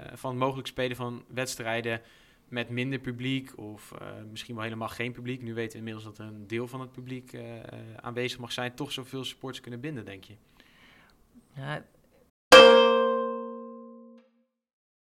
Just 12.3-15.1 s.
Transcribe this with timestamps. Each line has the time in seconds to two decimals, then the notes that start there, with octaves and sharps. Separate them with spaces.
12.52 A#3 C5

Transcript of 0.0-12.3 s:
van mogelijk spelen van wedstrijden met minder publiek of misschien wel helemaal geen publiek, nu weten we inmiddels dat een deel van het publiek aanwezig mag zijn, toch zoveel supporters kunnen binden, denk je? Ja,